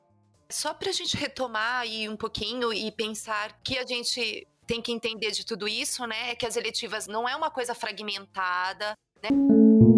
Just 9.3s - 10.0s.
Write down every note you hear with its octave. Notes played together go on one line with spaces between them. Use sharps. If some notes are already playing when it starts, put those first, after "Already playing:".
Already playing: C#4
A3
A#2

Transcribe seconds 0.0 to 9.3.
Só para a gente retomar aí um pouquinho e pensar que a gente tem que entender de tudo isso, né? É que as eletivas não é uma coisa fragmentada, né?